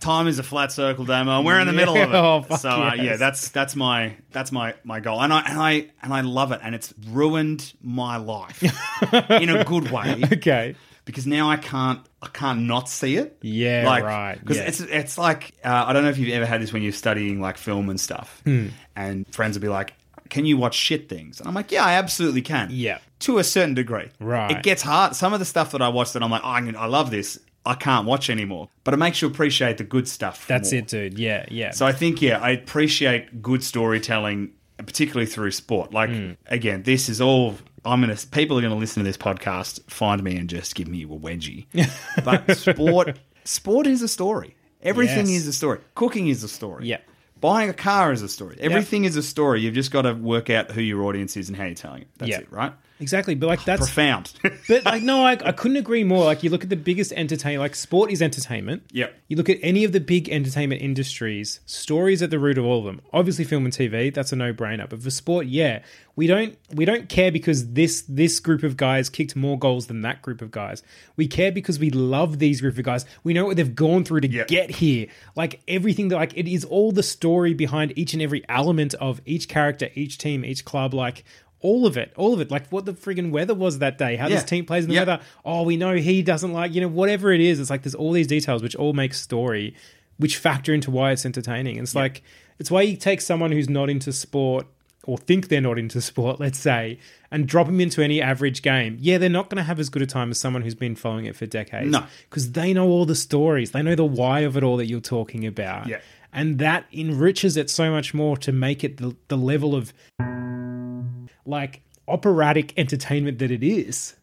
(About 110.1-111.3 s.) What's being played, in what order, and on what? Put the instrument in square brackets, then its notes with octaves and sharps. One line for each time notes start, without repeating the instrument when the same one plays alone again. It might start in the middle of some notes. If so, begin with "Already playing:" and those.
[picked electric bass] B2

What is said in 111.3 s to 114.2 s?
like operatic entertainment that it is.